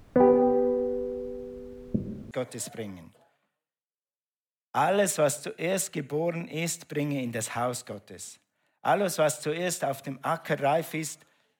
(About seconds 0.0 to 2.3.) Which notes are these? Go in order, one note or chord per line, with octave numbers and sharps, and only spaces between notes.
B3 G4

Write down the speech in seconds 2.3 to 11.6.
Gottes bringen. Alles, was zuerst geboren ist, bringe in das Haus Gottes. Alles, was zuerst auf dem Acker reif ist,